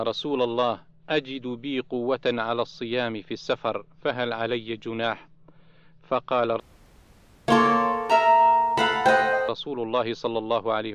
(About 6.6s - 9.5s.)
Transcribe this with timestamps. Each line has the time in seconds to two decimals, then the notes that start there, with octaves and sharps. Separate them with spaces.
7.48 A#3 A4 C#5 C6 C#6
8.09 A#4 E5 A#5
8.77 A4 F5 F#5 B5
9.06 C5 D#5 F#5 G5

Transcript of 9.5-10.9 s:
رسول الله صلى الله عليه